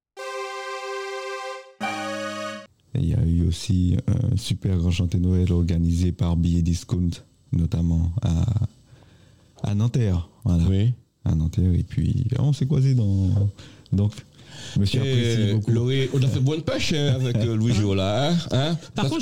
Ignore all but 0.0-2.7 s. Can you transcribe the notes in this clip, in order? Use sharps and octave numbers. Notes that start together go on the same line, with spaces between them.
G4 C5
G#2 C#5 D#5 G5 F#6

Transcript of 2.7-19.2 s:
Il y a eu aussi un super grand chanté Noël organisé par Billet Discount, notamment à, à Nanterre. Voilà. Oui. À Nanterre. Et puis, on s'est croisé dans. Donc, beaucoup. Laurie, on a fait bonne pêche euh, avec euh, Louis Giola, hein, hein Par contre,